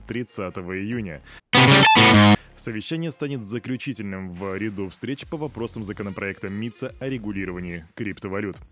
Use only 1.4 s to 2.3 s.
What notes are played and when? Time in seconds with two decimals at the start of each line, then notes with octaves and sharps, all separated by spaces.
1.55 C3 B3
1.68 C#3 G3
1.83 A4 A5
1.97 A2 B3
2.14 G#2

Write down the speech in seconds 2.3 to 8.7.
Совещание станет заключительным в ряду встреч по вопросам законопроекта МИЦа о регулировании криптовалют.